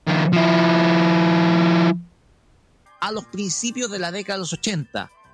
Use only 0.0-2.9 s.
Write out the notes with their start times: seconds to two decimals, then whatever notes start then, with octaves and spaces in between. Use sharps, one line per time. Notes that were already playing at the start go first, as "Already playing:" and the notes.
0.07 D#3 F3
0.33 F3 E4